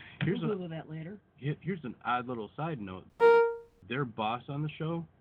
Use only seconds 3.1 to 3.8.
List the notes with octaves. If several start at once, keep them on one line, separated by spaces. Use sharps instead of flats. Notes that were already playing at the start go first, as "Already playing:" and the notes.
A#4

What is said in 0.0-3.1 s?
here's we'll a Google that later. here's an odd little side note.